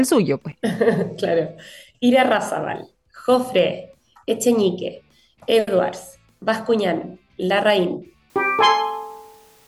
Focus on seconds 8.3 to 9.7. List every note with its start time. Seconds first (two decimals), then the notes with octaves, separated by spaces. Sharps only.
8.36 G4
8.59 A4 G#5 C6